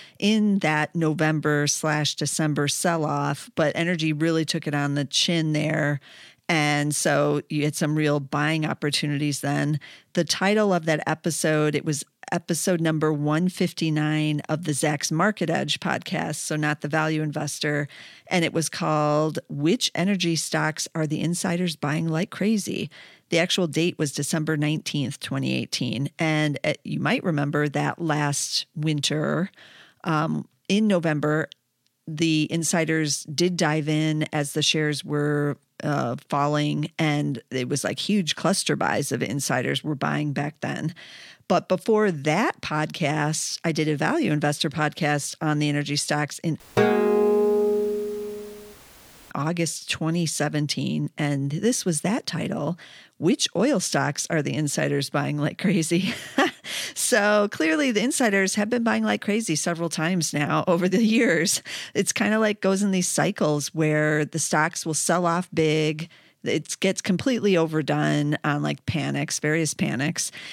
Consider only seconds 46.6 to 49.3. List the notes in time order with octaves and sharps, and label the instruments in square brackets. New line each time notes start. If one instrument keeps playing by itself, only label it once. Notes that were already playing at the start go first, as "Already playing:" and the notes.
[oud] G#3 A#3 F#4